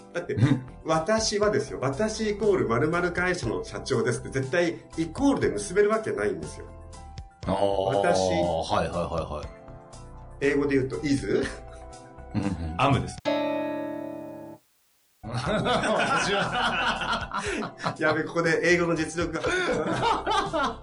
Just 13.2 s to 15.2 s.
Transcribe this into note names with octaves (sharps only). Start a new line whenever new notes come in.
D#2 A2 D4 E4 C#5 D#5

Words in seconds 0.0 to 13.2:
だって、うん。私はですよ。私イコール〇〇会社の社長ですって絶対イコールで結べるわけないんですよ。ああ。私はいはいは 英語で言うと、is? アムです。